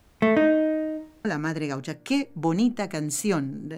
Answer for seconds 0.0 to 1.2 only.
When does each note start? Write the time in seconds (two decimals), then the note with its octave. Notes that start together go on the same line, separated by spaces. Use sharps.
0.22 A3
0.37 D#4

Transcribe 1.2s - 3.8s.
La Madre Gaucha. Qué bonita canción.